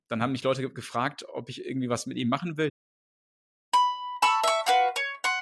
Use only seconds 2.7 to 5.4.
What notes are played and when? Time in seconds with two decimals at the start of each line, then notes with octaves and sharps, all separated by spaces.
3.73 B5
4.22 A5 B5 C#6 E6
4.43 E5 C#6
4.66 F4 F#4 B4
4.96 C#5
5.24 F#5 C6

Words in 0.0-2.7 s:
Dann haben mich Leute gefragt, ob ich irgendwie was mit ihm machen will.